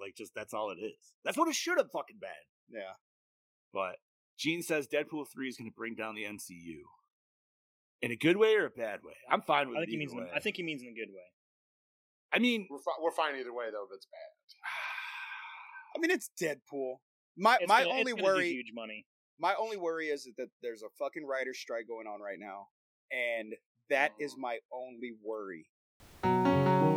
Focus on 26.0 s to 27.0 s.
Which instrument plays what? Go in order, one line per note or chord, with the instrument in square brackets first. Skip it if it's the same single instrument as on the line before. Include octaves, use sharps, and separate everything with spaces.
[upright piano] B2 [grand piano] F#3
[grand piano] C#4
[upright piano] C#3
[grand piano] F#3
[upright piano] D#3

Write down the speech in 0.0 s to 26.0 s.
Like, just that's all it is. That's what it should have fucking been. yeah. But Gene says Deadpool three is going to bring down the MCU in a good way or a bad way. I'm fine with I it think he means. either In, way. I think he means in a good way. I mean, We're, fi- we're fine either way though if it's bad. I mean, it's Deadpool. My It's my gonna- only gonna worry huge money. my only worry is that there's a fucking writer's strike going on right now, and that is my only worry.